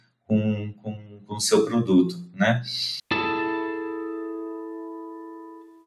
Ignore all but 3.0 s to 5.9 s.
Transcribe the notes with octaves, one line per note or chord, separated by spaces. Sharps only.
E4 G#4 A4 A5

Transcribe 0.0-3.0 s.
com, com, com o seu produto, né.